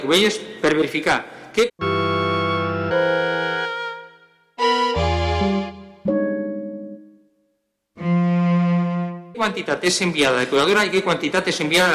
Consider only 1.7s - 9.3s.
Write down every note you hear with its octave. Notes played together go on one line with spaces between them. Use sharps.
G2 E3 F4 G4 C#6 E6
G#4 A#4 C5 F#5 B5
B3 A#4 B5
E2 F4 G#4 D5
G3
G3 G#3 B3 D4 D#4 C#5
F3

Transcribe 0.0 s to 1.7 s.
Cubelles per verificar què